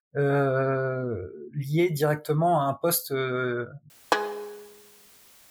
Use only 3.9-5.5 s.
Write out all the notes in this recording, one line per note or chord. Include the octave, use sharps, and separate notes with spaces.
G#3 G#4